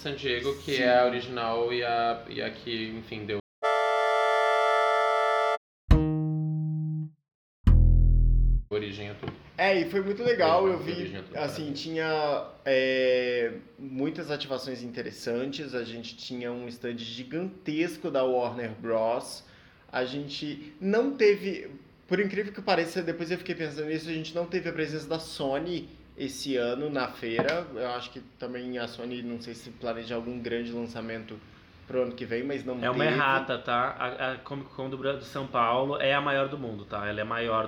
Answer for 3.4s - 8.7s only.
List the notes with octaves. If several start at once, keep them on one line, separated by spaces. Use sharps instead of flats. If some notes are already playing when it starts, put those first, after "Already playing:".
A4 D5 E5 F5
D#3
E1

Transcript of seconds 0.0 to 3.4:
San Diego, que Sim. é a original e a, e a que, enfim, deu